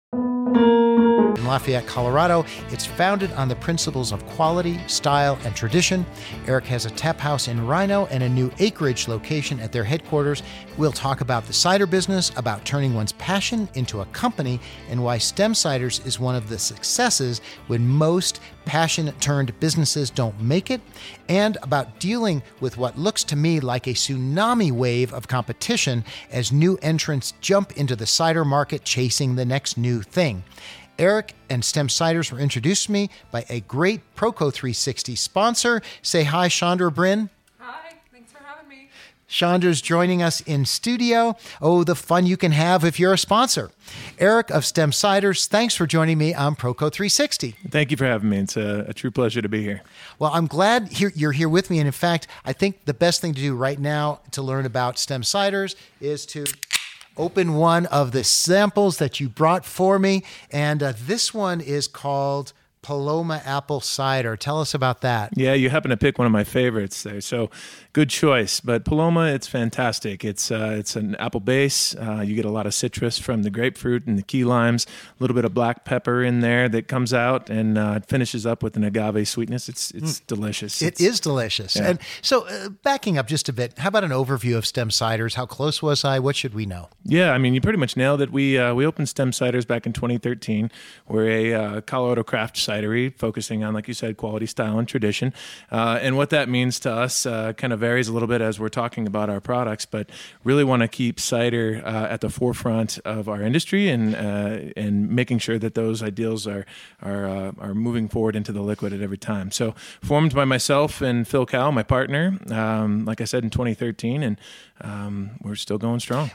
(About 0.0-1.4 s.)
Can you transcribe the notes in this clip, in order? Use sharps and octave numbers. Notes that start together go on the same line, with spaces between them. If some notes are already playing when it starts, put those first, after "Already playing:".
B3
B3
A#3
A#3
G#3